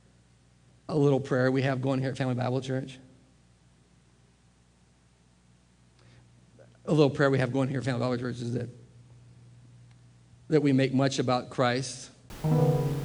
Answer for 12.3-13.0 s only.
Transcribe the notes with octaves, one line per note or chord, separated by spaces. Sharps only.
D#3
B3
C#3